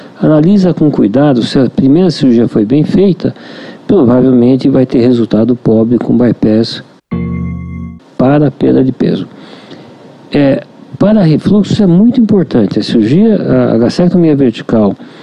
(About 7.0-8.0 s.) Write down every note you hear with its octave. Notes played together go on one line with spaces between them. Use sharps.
E2 C3 F3 A#3 C#6 C7